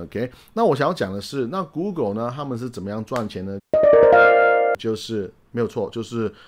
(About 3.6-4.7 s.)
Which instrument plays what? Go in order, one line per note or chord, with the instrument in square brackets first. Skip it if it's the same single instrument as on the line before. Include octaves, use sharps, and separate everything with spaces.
[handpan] D#5
D5
A#4
C5
F5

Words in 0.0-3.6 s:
OK，那我想要讲的是，那 Google 呢，他们是怎么样赚钱呢？